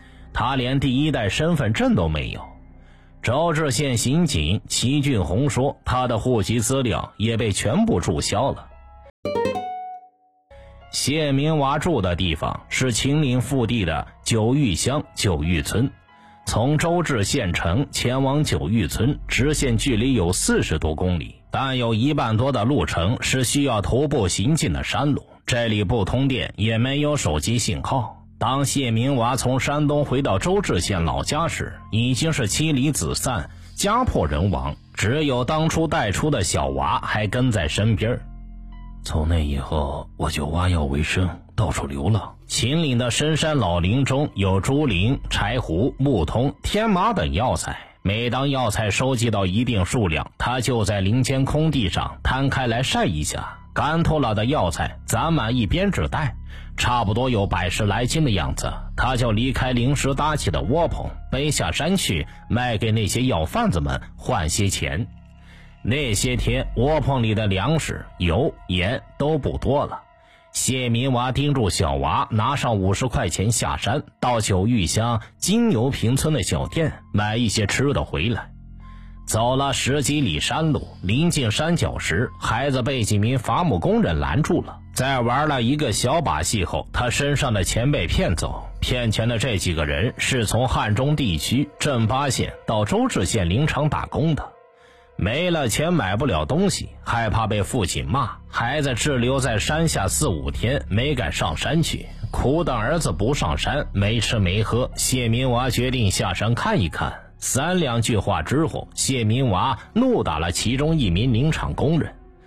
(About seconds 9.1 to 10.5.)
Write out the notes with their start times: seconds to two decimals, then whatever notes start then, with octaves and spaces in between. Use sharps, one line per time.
9.25 D5
9.35 A#4
9.45 C5
9.55 F#5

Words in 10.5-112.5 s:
谢明娃住的地方是秦岭腹地的九峪乡九峪村。从周至县城前往九峪村，直线距离有四十多公里，但有一半多的路程是需要徒步行进的山路。这里不通电，也没有手机信号。当谢明娃从山东回到周至县老家时，已经是妻离子散、家破人亡，只有当初带出的小娃还跟在身边。从那以后，我就挖药为生，到处流浪。秦岭的深山老林中有竹林、柴胡、木通、天麻等药材。每当药材收集到一定数量，他就在林间空地上摊开来晒一下。干透了的药材攒满一编织袋，差不多有百十来斤的样子。他就离开临时搭起的窝棚，背下山去卖给那些药贩子们换些钱。那些天，窝棚里的粮食、油、盐都不多了。谢明娃叮嘱小娃拿上五十块钱下山，到九峪乡金牛坪村的小店买一些吃的回来。走了十几里山路，临近山脚时，孩子被几名伐木工人拦住了。在玩了一个小把戏后，他身上的钱被骗走。骗钱的这几个人是从汉中地区镇巴县到周至县林场打工的。没了钱买不了东西，害怕被父亲骂，孩子滞留在山下四五天，没敢上山去。苦等儿子不上山，没吃没喝。谢明娃决定下山看一看。三两句话之后，谢明娃怒打了其中一名林场工人，